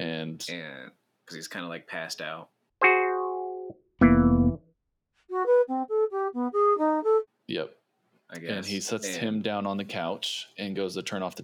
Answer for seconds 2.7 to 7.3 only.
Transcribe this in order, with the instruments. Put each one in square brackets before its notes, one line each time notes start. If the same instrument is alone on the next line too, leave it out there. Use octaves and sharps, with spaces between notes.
[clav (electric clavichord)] F#4 G#4 C5
[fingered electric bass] F1 A#3 B3 [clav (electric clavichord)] E3
[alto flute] F#4
B4
C4
A4
G4
B3
G#4
D#4
A4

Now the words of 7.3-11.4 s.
yep. I guess. and he sets And- him down on the couch and goes to turn off the